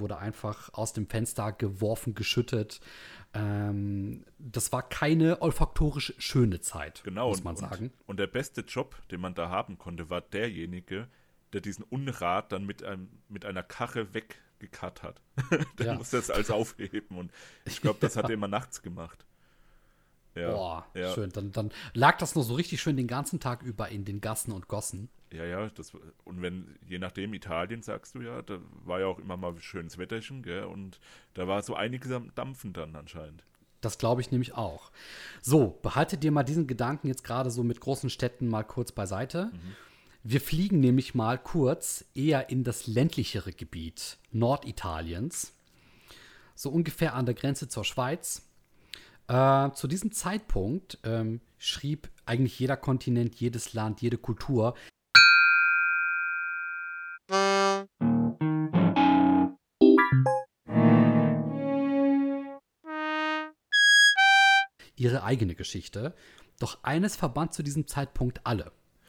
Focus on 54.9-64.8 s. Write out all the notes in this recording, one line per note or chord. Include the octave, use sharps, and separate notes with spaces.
F6 G6 D7 D#7
G3
D#2 A#2
D#3
G#2 E3 F3 G3 C#4
F#2 C#4 D#4 G#5
C4 D#4 E4 G4
B5 D6 F6 G#6 A6 B6
C3
C5 G#5
A#2 D#3 E3 A3 B3
C#4
D#4
G#6
G5